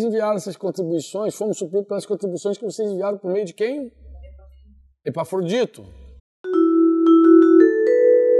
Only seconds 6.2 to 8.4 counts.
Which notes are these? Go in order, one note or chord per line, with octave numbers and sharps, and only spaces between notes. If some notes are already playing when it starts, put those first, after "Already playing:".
F#4
E4
E4
F#4
F#4
A4
B4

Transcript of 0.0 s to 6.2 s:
enviaram essas contribuições, fomos supridos pelas contribuições que vocês enviaram por meio de quem? Epafrodito.